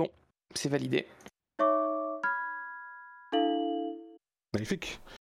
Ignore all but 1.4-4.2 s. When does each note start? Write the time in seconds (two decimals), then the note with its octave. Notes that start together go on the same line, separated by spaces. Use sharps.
1.59 D#4 C#5 E5 C#6 D6
2.23 B5 F6 G#6
3.32 D4 E4 A4 F5 F#7